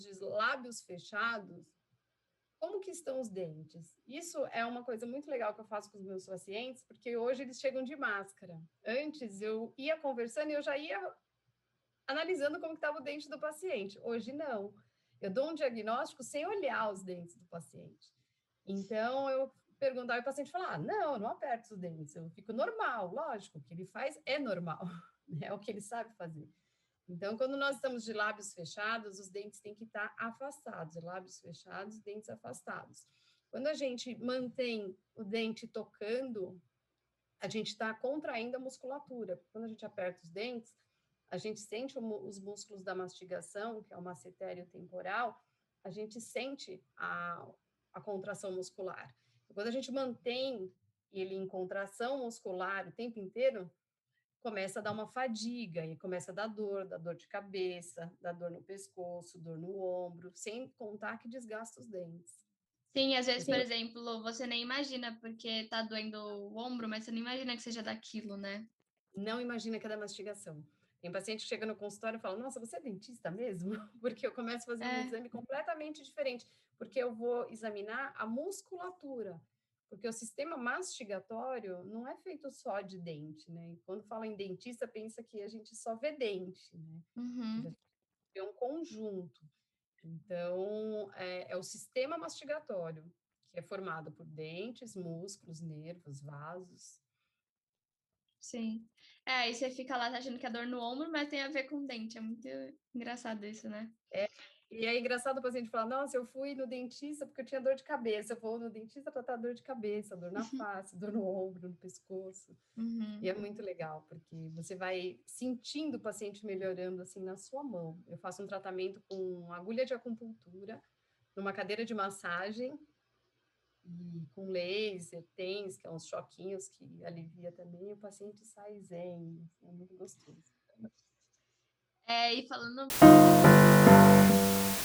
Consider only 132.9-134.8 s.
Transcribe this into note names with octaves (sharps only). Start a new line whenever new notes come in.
G1 D#4 F4
G1
G2
G2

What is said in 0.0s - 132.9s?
de lábios fechados, como que estão os dentes? Isso é uma coisa muito legal que eu faço com os meus pacientes, porque hoje eles chegam de máscara. Antes eu ia conversando e eu já ia analisando como estava o dente do paciente. Hoje não. Eu dou um diagnóstico sem olhar os dentes do paciente. Então eu perguntar e o paciente falar: ah, não, eu não aperto os dentes, eu fico normal. Lógico, o que ele faz é normal, é o que ele sabe fazer. Então, quando nós estamos de lábios fechados, os dentes têm que estar afastados, lábios fechados, dentes afastados. Quando a gente mantém o dente tocando, a gente está contraindo a musculatura. Quando a gente aperta os dentes, a gente sente os músculos da mastigação, que é o massetério temporal, a gente sente a, a contração muscular. Quando a gente mantém ele em contração muscular o tempo inteiro, começa a dar uma fadiga e começa a dar dor, dar dor de cabeça, dar dor no pescoço, dor no ombro, sem contar que desgasta os dentes. Sim, às vezes, por exemplo, você nem imagina porque tá doendo o ombro, mas você não imagina que seja daquilo, né? Não imagina que é da mastigação. Tem paciente que chega no consultório e fala: Nossa, você é dentista mesmo? Porque eu começo a fazer é. um exame completamente diferente, porque eu vou examinar a musculatura porque o sistema mastigatório não é feito só de dente, né? E quando fala em dentista, pensa que a gente só vê dente, né? Uhum. É um conjunto. Então, é, é, o sistema mastigatório, que é formado por dentes, músculos, nervos, vasos. Sim. É, aí você fica lá achando que é dor no ombro, mas tem a ver com dente. É muito engraçado isso, né? É, e é engraçado o paciente falar: Nossa, eu fui no dentista porque eu tinha dor de cabeça. Eu vou no dentista para tratar dor de cabeça, dor na uhum. face, dor no ombro, no pescoço. Uhum. E é muito legal, porque você vai sentindo o paciente melhorando assim na sua mão. Eu faço um tratamento com agulha de acupuntura, numa cadeira de massagem, e com laser, TENS, que é uns choquinhos que alivia também, e o paciente sai zen. Assim, é muito gostoso. É, e falando